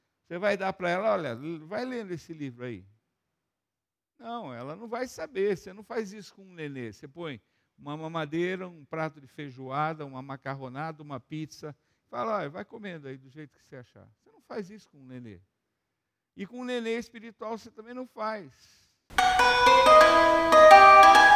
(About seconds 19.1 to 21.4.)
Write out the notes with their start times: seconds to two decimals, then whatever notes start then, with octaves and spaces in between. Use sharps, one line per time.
19.18 F#5
19.39 B4
19.66 C5
19.86 D#5
20.01 E4
20.52 D#5
20.71 G4
21.03 E4
21.15 G#5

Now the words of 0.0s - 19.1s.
Você vai dar para ela, olha, vai lendo esse livro aí. Não, ela não vai saber. Você não faz isso com um nenê. Você põe uma mamadeira, um prato de feijoada, uma macarronada, uma pizza. Fala, olha, vai comendo aí do jeito que você achar. Você não faz isso com um nenê. E com um nenê espiritual você também não faz.